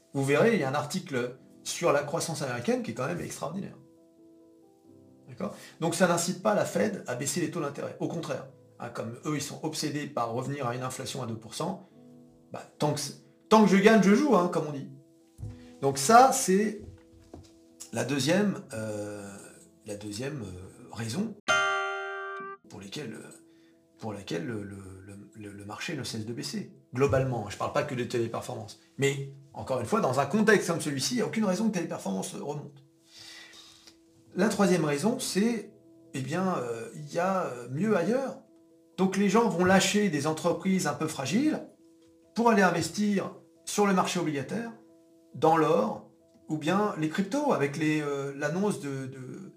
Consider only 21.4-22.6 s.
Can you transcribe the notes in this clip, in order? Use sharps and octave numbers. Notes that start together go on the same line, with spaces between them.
G4 D#5 F5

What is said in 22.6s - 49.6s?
pour, pour laquelle le, marché ne cesse de baisser. Globalement, je ne parle pas que de téléperformance. Mais, encore une fois, dans un contexte comme celui-ci, il n'y a aucune raison que téléperformance remonte. La troisième raison, c'est, eh bien, euh, il y a mieux ailleurs. Donc les gens vont lâcher des entreprises un peu fragiles pour aller investir sur le marché obligataire, dans l'or, ou bien les cryptos avec euh, l'annonce de,